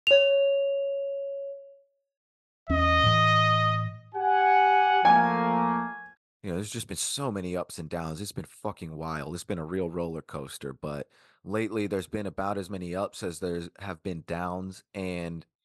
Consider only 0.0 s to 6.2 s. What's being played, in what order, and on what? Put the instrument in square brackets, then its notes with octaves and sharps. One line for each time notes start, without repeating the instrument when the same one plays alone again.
[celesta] C#5 F7
[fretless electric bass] E2 C#4 [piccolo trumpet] D#5
[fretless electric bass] A2 E3
[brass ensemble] G4 F#5 G#5
[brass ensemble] F3 A3 A#3 [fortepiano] G#5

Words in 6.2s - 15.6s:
you know, there's just been so many ups and downs. It's been fucking wild. It's been a real roller coaster. But lately, there's been about as many ups as there have been downs, and